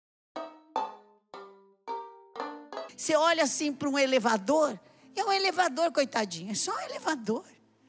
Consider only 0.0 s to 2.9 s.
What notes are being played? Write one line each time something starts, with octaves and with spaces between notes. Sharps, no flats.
D#4 E5
G#3 A5
G3
G4 A#4
A#3 D4
G#4 E5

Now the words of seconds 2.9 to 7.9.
Você olha assim para um elevador, é um elevador, coitadinho, é só um elevador.